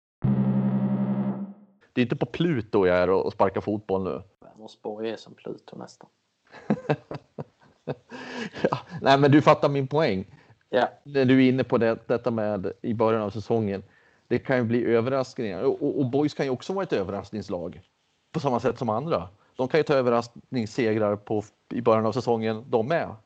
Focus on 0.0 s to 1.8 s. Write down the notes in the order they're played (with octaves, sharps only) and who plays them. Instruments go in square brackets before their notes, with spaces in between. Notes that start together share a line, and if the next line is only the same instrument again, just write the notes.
[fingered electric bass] C3 G3 G#3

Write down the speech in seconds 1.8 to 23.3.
Det är inte på Pluto jag är och, sparkar fotboll nu. Vänersborg är som Pluto nästan. ja, nej, men du fattar min poäng. Ja. När du är inne på det, detta med i början av säsongen. Det kan ju bli överraskningar och, och, och Boys kan ju också vara ett överraskningslag på samma sätt som andra. De kan ju ta överraskningssegrar på i början av säsongen de med.